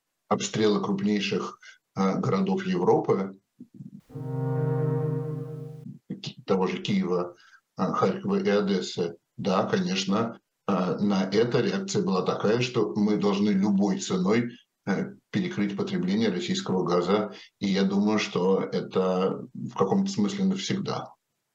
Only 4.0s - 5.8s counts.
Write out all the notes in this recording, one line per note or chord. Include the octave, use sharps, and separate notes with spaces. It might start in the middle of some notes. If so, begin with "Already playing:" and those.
C3 D#3